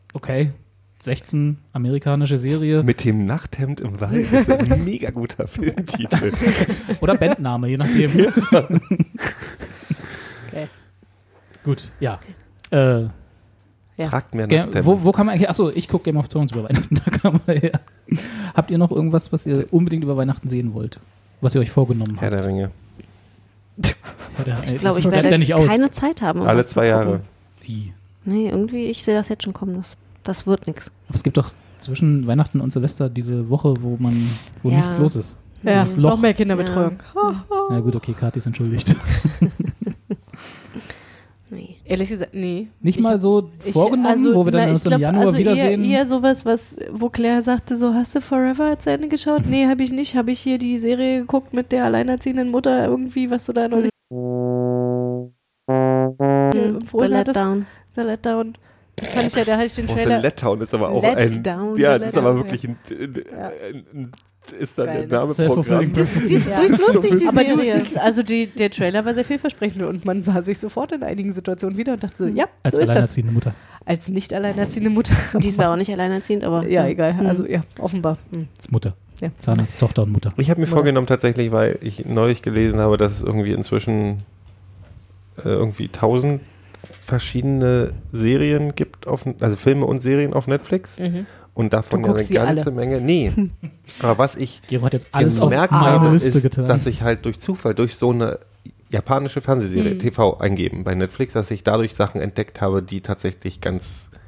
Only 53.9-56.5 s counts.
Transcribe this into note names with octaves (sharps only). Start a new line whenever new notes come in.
B2
C3
C#3